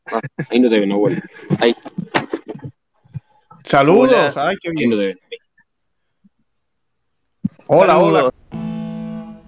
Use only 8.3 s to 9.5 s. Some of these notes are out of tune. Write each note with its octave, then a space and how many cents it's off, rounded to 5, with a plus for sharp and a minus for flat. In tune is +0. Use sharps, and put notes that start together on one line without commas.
E3 +10 A3 +0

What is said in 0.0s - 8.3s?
Ah, ahí no te ven, Nahuel. Ahí. Saludos. Ay, qué bien. Hola, hola, hola.